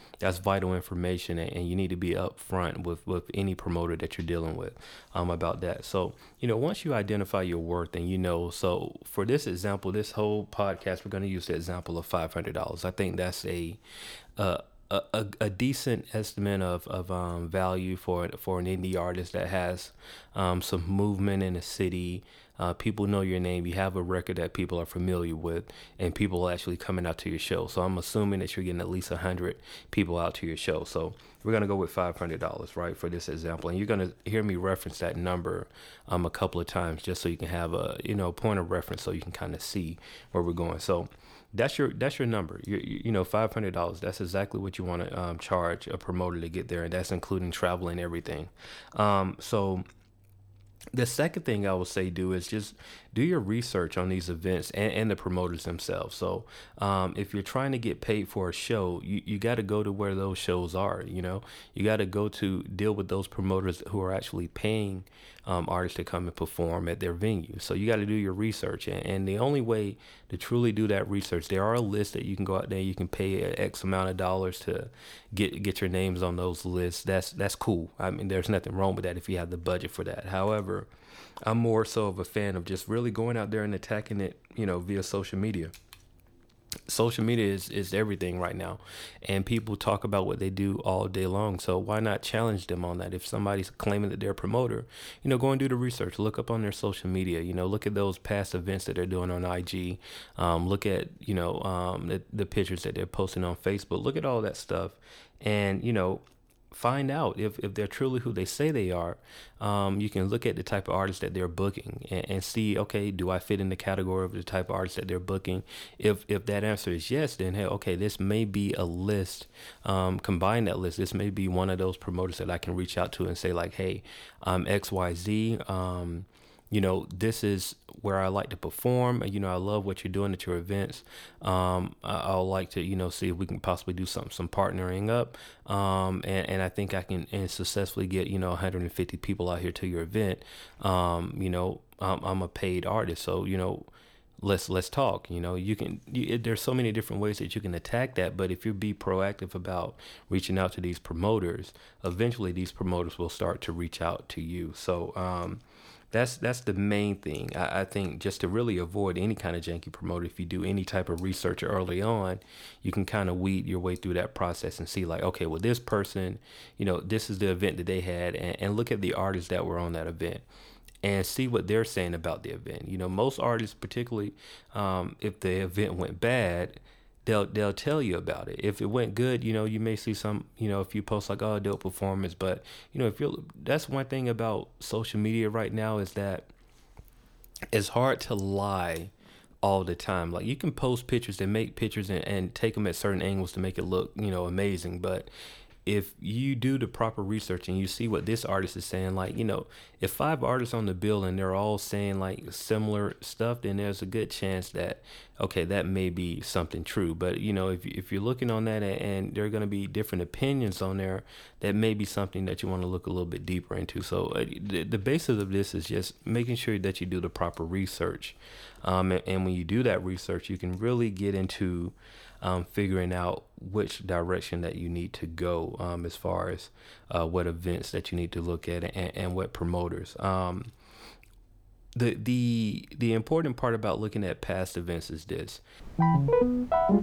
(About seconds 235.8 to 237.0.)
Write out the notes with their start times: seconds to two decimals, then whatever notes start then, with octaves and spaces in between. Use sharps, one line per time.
235.99 E3 G5 B5
236.14 C#3
236.28 A#4 B4
236.41 B3
236.72 E5 F#5 B5
236.89 G3 G#3 F4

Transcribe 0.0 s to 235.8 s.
that's vital information and, you need to be upfront with with any promoter that you're dealing with um, about that so you know once you identify your worth and you know so for this example this whole podcast we're going to use the example of $500 i think that's a uh, a, a, a, decent estimate of, of um, value for for an indie artist that has um, some movement in a city. Uh, people know your name. You have a record that people are familiar with, and people are actually coming out to your show. So I'm assuming that you're getting at least hundred people out to your show. So we're gonna go with five hundred dollars, right, for this example. And you're gonna hear me reference that number um, a couple of times just so you can have a you know point of reference, so you can kind of see where we're going. So that's your that's your number. You you know five hundred dollars. That's exactly what you want to um, charge a promoter to get there, and that's including travel and everything. Um, so the second thing I would say do is just do your research on these events and, and the promoters themselves. So um, if you're trying to get paid for a show, you, you got to go to where those shows are. You know, you got to go to deal with those promoters who are actually paying um, artists to come and perform at their venue. So you got to do your research, and, and the only way to truly do that research, there are lists that you can go out there. You can pay X amount of dollars to get get your names on those lists. That's that's cool. I mean, there's nothing wrong with that if you have the budget for that. However, I'm more so of a fan of just really going out there and attacking it, you know, via social media. Social media is, is everything right now and people talk about what they do all day long so why not challenge them on that? If somebody's claiming that they're a promoter you know go and do the research. Look up on their social media you know look at those past events that they're doing on ig um, look at you know um, the, the pictures that they're posting on facebook. Look at all that stuff and you know find out if, if they're truly who they say they are. Um, you can look at the type of artist that they're booking and, and, see, okay, do I fit in the category of the type of artist that they're booking? If if that answer is yes, then hey, okay, this may be a list. Um, combine that list. This may be one of those promoters that I can reach out to and say like, hey, I'm X Y Z. Um, you know, this is where I like to perform. You know, I love what you're doing at your events. Um, I, will like to, you know, see if we can possibly do some some partnering up. Um, and, and I think I can and successfully get, you know, 150 people out here to your event. Um, you know, I'm, I'm a paid artist, so you know, let's let's talk you know you can you, there's so many different ways that you can attack that but if you be proactive about reaching out to these promoters eventually these promoters will start to reach out to you so um, that's that's the main thing. I, I, think just to really avoid any kind of janky promoter, if you do any type of research early on, you can kind of weed your way through that process and see like, okay, well, this person, you know, this is the event that they had, and, and look at the artists that were on that event and see what they're saying about the event. You know, most artists, particularly um, if the event went bad, they'll they'll tell you about it. If it went good, you know, you may see some, you know, if you post like oh dope performance, but you know, if you're that's one thing about social media right now is that it's hard to lie all the time. Like you can post pictures and make pictures and, and take them at certain angles to make it look, you know, amazing, but if you do the proper research and you see what this artist is saying, like, you know, if five artists on the bill and they're all saying like similar stuff, then there's a good chance that, okay, that may be something true. But, you know, if, if you're looking on that and there are going to be different opinions on there, that may be something that you want to look a little bit deeper into. So uh, the, the basis of this is just making sure that you do the proper research. Um, and, and when you do that research, you can really get into um, figuring out which direction that you need to go um, as far as uh, what events that you need to look at and, and what promoters. Um, the the the important part about looking at past events is this: